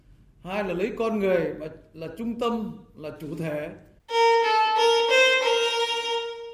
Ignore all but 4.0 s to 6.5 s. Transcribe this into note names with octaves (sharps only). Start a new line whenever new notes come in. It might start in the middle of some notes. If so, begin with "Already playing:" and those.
A#4
A4
A#4
C5
A#4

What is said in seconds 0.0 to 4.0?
Hai là lấy con người mà là trung tâm là chủ thể